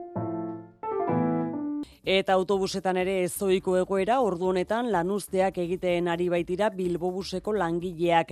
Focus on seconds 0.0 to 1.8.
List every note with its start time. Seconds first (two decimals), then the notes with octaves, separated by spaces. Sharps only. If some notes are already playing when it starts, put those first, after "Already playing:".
Already playing: F4
0.16 A2 F3 A3
0.83 A4
0.91 G4
1.00 F4
1.07 A2 E3 B3 E4
1.53 D4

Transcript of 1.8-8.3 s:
Eta autobusetan ere ezoiko egoera, ordu honetan lanuzteak egiten ari baitira Bilbobuseko langileak.